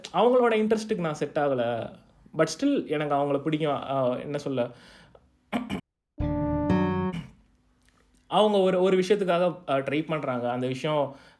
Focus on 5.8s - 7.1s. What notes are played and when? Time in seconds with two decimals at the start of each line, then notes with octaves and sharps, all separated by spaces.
6.20 D1 D#2 C#3 D4
6.70 F#2 D#3 F#3 G3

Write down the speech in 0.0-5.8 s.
அவங்களோட இன்ட்ரெஸ்ட்டுக்கு நான் செட் ஆகலை. பட் ஸ்டில் எனக்கு அவங்கள பிடிக்கும். என்ன சொல்ல?